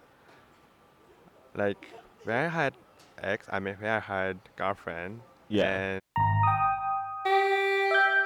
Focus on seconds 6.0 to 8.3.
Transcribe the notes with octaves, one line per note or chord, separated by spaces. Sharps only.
G#1 A#5
G5 D#6
G4
E5 G6